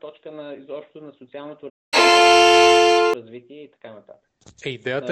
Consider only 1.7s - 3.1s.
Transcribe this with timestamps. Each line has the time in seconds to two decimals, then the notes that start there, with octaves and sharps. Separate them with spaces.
1.93 F4 A4